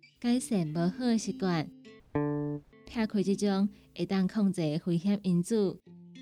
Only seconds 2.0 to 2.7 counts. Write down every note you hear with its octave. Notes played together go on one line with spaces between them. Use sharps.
D3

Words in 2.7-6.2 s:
撇开这种会当控制危险因子，